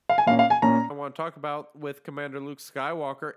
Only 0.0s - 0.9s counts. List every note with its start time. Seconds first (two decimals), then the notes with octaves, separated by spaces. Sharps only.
0.09 F5
0.18 G#5
0.26 A#2 A#3 C#4 F5
0.39 F5
0.50 G#5
0.62 A#2 A#3 C#4 A#5